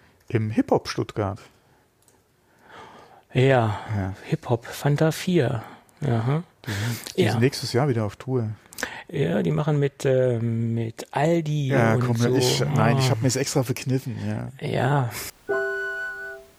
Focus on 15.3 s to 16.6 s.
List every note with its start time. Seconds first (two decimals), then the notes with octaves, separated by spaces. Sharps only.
15.49 G4 E5 C6 F#6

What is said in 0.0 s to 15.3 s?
Im Hip-Hop Stuttgart. Ja, ja. Hip-Hop, Fanta 4. Aha. Die, ja. sind nächstes Jahr wieder auf Tour. Ja, die machen mit, äh, mit Aldi ja, und komm, so. Ich, nein, ich ah. habe mir es extra verkniffen. Ja. ja.